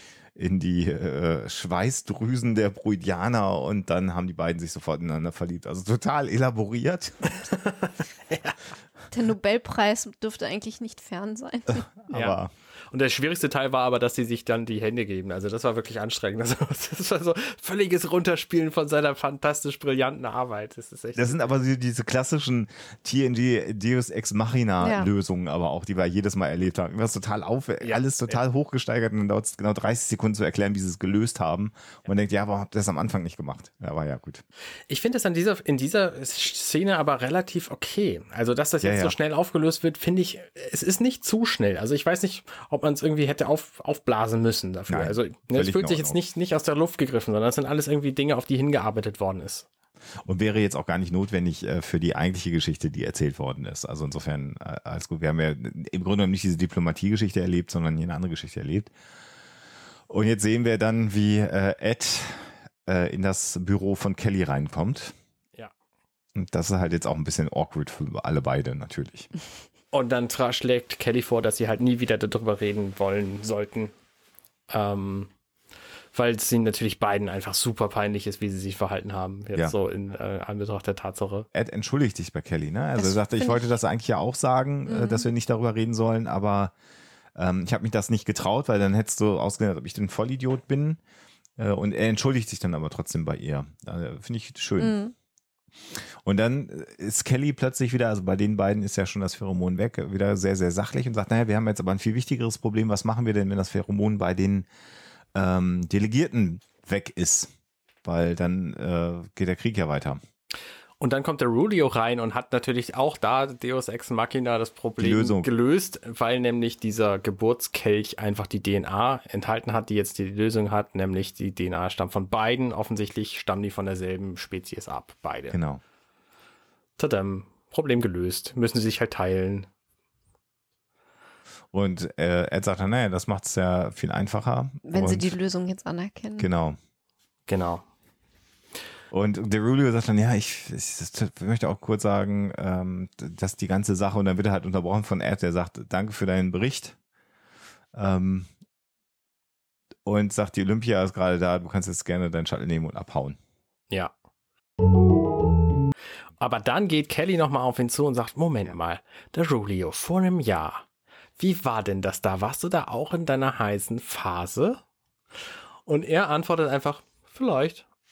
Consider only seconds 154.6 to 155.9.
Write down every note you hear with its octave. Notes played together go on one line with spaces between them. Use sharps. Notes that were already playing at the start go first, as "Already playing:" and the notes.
F#2 A4
F#4
D#3 E4
G#4
E2 A4
C#3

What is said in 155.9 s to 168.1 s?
Aber dann geht Kelly nochmal auf ihn zu und sagt, Moment mal, der Julio, vor einem Jahr, wie war denn das da? Warst du da auch in deiner heißen Phase? Und er antwortet einfach, vielleicht